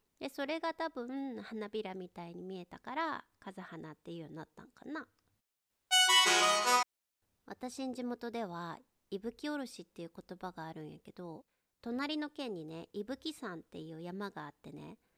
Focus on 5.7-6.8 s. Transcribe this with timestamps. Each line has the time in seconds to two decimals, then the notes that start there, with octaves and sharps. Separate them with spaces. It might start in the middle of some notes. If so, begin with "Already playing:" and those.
5.92 F#5
6.09 F#4 B5
6.26 F3 G#3
6.42 D#5
6.66 B3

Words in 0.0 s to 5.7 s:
で、それが多分花びらみたいに見えたから、風花っていうようになったんかな。